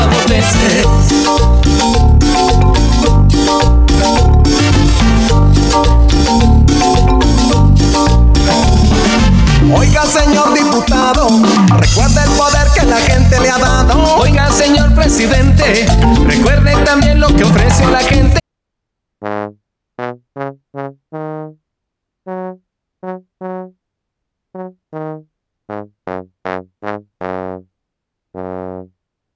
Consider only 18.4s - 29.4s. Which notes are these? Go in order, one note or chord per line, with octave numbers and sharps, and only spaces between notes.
G#2
B2
C#3
C#3
D#3
F#3
F#3
F#3
F#3
D#3
G#2
F#2
F#2
G#2
F#2
F#2